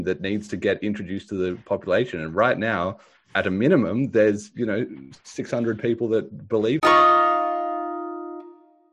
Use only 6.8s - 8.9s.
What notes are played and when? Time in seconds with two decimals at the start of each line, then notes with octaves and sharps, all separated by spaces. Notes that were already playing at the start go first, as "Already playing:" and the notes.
6.83 D#4 F4 C#6